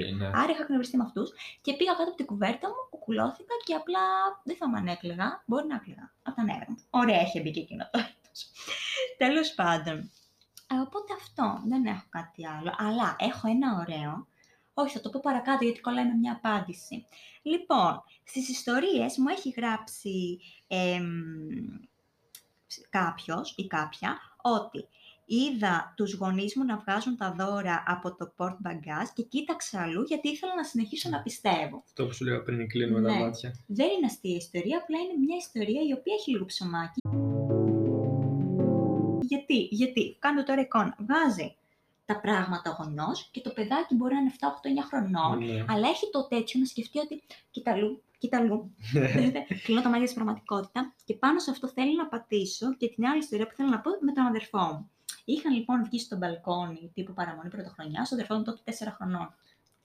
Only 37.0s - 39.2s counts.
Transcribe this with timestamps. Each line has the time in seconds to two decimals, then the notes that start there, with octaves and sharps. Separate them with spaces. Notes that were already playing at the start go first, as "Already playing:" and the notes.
37.05 G#2
37.12 A2 C#4
37.30 C#3
37.49 A2 F#4
37.68 G#3
37.86 C4
38.04 C#3
38.22 C#3
38.41 F#3
38.59 A2 C4
38.77 E3
38.85 G#2
38.96 A2 E3